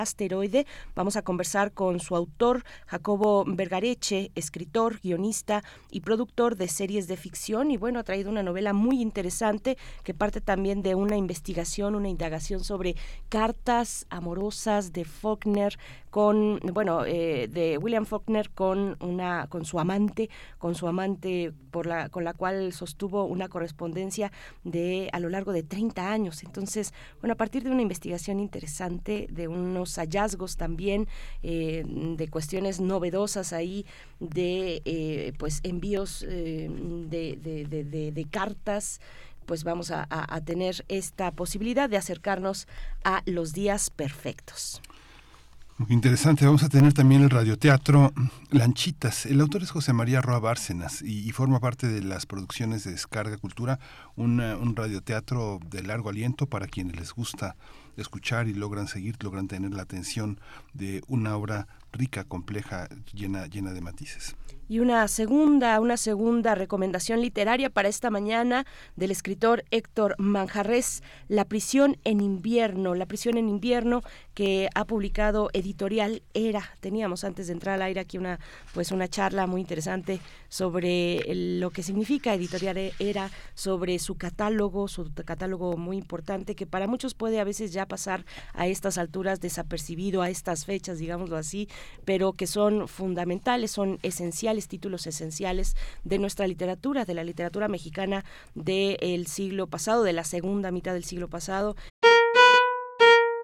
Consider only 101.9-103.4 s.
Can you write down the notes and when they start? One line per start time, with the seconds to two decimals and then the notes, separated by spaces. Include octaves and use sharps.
102.03 A#4
102.36 B4
103.00 A#4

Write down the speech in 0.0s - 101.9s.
asteroide. Vamos a conversar con su autor, Jacobo Vergareche, escritor, guionista y productor de series de ficción. Y bueno, ha traído una novela muy interesante que parte también de una investigación, una indagación sobre cartas amorosas de Faulkner con, bueno, eh, de William Faulkner con una, con su amante, con su amante por la, con la cual sostuvo una correspondencia de a lo largo de 30 años. Entonces, bueno, a partir de una investigación interesante, de unos hallazgos también, eh, de cuestiones novedosas ahí, de eh, pues envíos eh, de, cartas pues vamos a, tener esta posibilidad de acercarnos a los días perfectos. Interesante, vamos a tener también el radioteatro Lanchitas. El autor es José María Roa Bárcenas y, forma parte de las producciones de Descarga Cultura, un radioteatro de largo aliento para quienes les gusta escuchar y logran seguir, logran tener la atención de una obra rica, compleja, llena, llena de matices. Y una segunda, una segunda recomendación literaria para esta mañana del escritor Héctor Manjarres, La prisión en invierno, La prisión en invierno que ha publicado editorial Era. Teníamos antes de entrar al aire aquí una pues una charla muy interesante sobre lo que significa editorial Era, sobre su catálogo, su catálogo muy importante que para muchos puede a veces ya pasar a estas alturas desapercibido a estas fechas, digámoslo así, pero que son fundamentales, son esenciales títulos esenciales de nuestra literatura, de la literatura mexicana del siglo pasado, de la segunda mitad del siglo pasado.